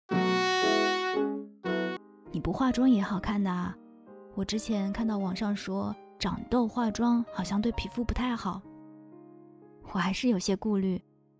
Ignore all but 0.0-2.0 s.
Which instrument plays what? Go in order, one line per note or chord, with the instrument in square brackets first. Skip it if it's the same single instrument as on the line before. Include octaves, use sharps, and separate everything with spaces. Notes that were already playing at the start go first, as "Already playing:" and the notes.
[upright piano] B2 F#3 A3 [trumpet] F#4
[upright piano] G#3 B3 E4
G#3 C#4 G#4
[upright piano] F#3 B3 E4 A4 [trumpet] F#4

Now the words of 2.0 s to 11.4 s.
：“你不化妆也好看的啊。”我之前看到网上说长痘化妆好像对皮肤不太好，我还是有些顾虑。